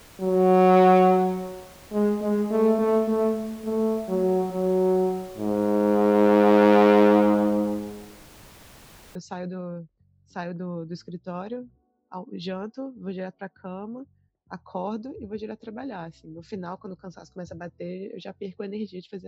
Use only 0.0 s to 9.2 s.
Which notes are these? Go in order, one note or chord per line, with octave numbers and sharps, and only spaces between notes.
F#3
G#3
G#3
A3
A3
A3
A3
F#3
F#3
G#2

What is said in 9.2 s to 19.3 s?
Eu saio do, saio do, do escritório, janto, vou direto para a cama, acordo e vou direto trabalhar. Assim. No final, quando o cansaço começa a bater, eu já perco a energia de fazer